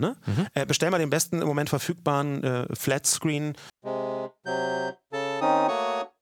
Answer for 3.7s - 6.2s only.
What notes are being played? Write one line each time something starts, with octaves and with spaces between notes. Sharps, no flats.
C3 G#3
C3 F#3 G6
C#3 A4 A5
D#3 C4 C#4 D#4 D#6
A3 A#3 F#4 C#5 C#6 D#6